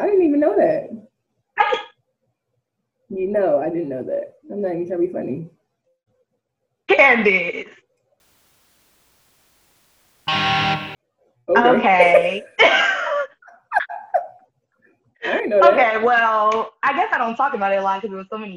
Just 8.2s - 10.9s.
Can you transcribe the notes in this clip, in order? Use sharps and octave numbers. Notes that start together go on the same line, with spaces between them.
D#3 G3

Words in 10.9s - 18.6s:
Okay. okay. okay, well, I guess I don't talk about it a lot because it was so many